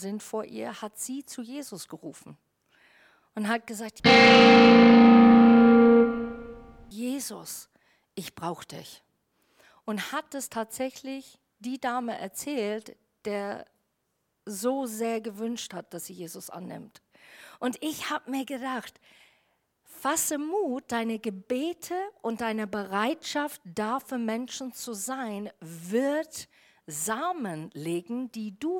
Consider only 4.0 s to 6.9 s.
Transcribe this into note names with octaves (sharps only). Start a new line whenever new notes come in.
A#3 C4